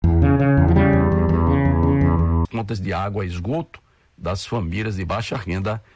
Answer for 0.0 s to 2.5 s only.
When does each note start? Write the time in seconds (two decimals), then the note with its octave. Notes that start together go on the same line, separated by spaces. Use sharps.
0.04 E2
0.22 C#3
0.39 C#3
0.57 E2
0.68 F3
0.76 C#3 G3
0.93 E2
1.12 E2
1.29 E2
1.47 C#3
1.65 E2
1.83 C#3
2.01 E2
2.19 E2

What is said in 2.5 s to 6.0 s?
contas de água e esgoto das famílias de baixa renda